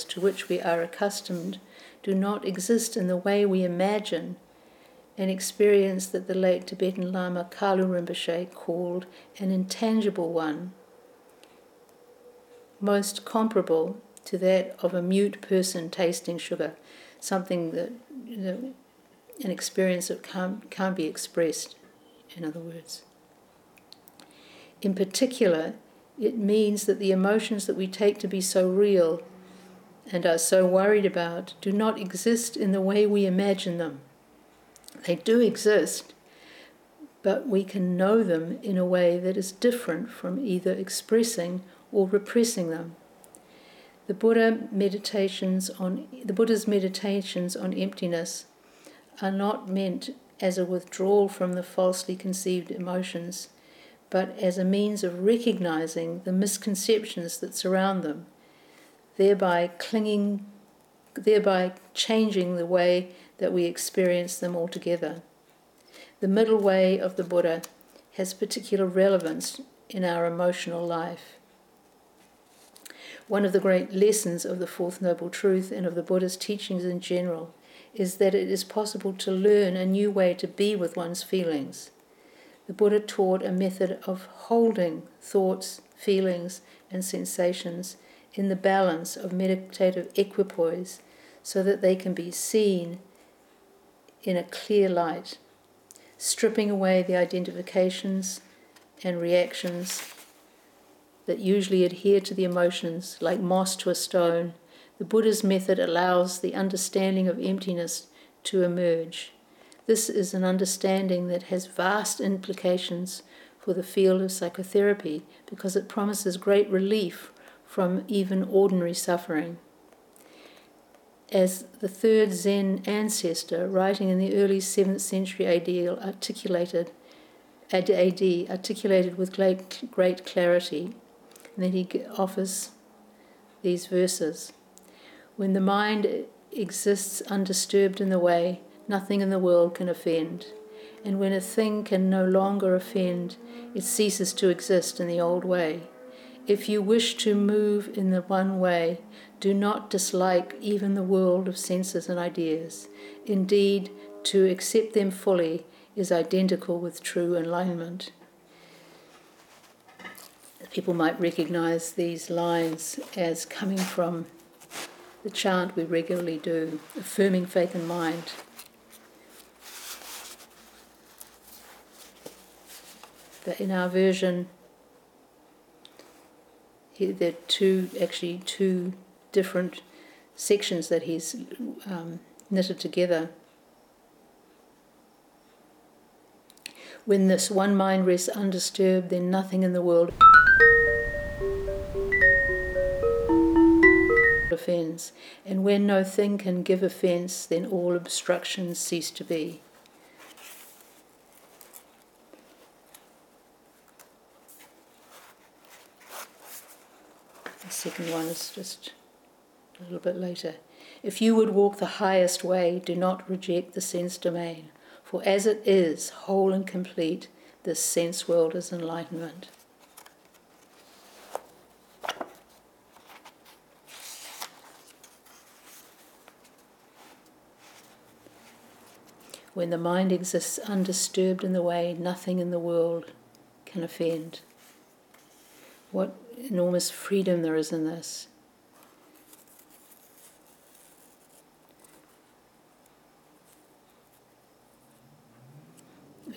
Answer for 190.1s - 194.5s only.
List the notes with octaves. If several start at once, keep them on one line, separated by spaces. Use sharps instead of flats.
E6
F#6
G6
A#4 A#6
D5
D5
G4
D5
G4
B6
C#5 A#6
F#4
C#5
A#4
E4
E4
F#4 B6
A#4
B6
A#6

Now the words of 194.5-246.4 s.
offends. And when no thing can give offence, then all obstructions cease to be. The second one is just a little bit later. If you would walk the highest way, do not reject the sense domain, for as it is, whole and complete, this sense world is enlightenment. When the mind exists undisturbed in the way, nothing in the world can offend. What enormous freedom there is in this. We